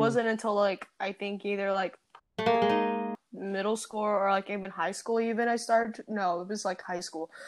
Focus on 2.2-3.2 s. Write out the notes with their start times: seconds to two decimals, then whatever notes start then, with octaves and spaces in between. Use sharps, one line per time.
2.38 A3
2.46 A#3
2.54 G#4
2.62 G#3
2.69 D#4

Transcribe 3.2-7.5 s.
middle school or like even high school even I started. To, no, it was like high school